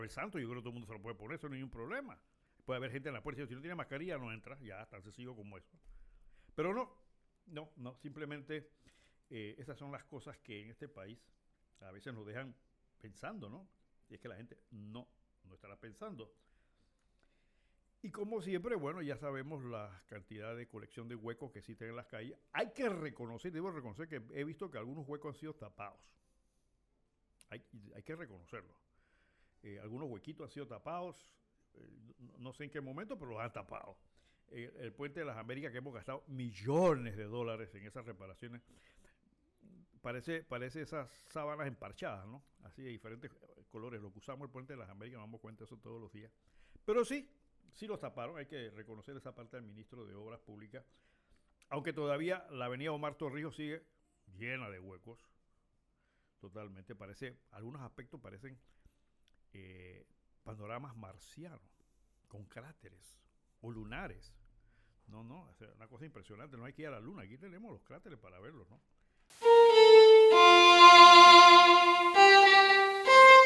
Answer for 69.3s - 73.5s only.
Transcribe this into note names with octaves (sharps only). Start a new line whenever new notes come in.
A#4
A4
F4
G4
G4
C5